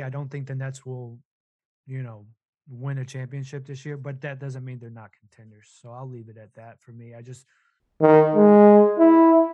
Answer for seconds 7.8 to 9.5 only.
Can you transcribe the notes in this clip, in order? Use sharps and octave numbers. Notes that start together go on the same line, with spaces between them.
D#3
G#3
E4